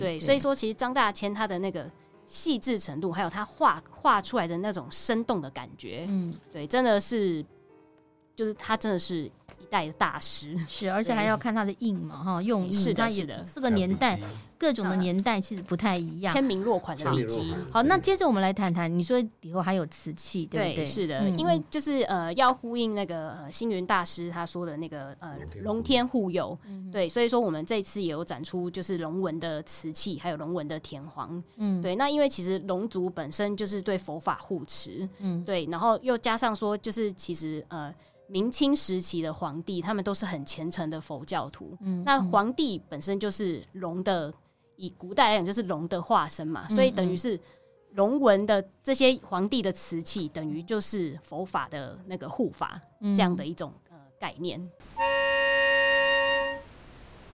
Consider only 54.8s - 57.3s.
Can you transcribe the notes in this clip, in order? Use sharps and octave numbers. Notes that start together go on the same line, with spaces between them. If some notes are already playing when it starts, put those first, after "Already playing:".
C#4 A#5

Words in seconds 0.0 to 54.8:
对，所以说其实张大千他的那个细致程度，还有他画画出来的那种生动的感觉，嗯，对，真的是，就是他真的是。代的大师。是，而且还要看他的印嘛，哈，用印是的，是的，四个年代，各种的年代其实不太一样，签名落款的笔迹。好，那接着我们来谈谈，你说以后还有瓷器，对不对？是的，因为就是呃，要呼应那个呃星云大师他说的那个呃龙天护佑，对，所以说我们这次也有展出就是龙纹的瓷器，还有龙纹的田黄，嗯，对。那因为其实龙族本身就是对佛法护持，嗯，对，然后又加上说就是其实呃。明清时期的皇帝，他们都是很虔诚的佛教徒。嗯，那皇帝本身就是龙的，以古代来讲就是龙的化身嘛，嗯、所以等于是龙纹的这些皇帝的瓷器，等于就是佛法的那个护法、嗯、这样的一种呃概念。